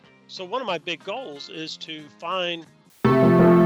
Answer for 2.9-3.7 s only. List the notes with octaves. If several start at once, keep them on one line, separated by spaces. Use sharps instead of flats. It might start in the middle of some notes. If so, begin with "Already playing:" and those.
C3 A3
F3
F3